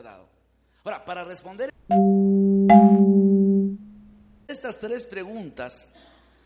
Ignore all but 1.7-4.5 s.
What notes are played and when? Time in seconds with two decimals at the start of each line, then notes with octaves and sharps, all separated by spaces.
1.91 G3 F5
2.70 G#3 F5